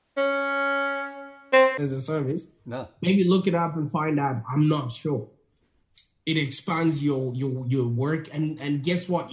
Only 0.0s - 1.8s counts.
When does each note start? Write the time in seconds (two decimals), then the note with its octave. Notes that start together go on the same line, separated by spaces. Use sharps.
0.17 C#4
1.53 C4